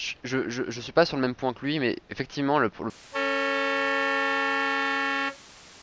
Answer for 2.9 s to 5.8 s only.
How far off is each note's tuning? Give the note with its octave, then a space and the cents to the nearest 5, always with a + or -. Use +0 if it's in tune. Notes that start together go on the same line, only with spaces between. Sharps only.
C#4 -10 A4 +30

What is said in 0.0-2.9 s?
je, je, je, suis pas sur le même point que lui, mais effectivement le, le,